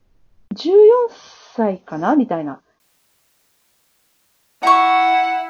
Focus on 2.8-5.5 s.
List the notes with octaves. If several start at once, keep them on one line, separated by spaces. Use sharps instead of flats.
E4 F#5 A#5 C#6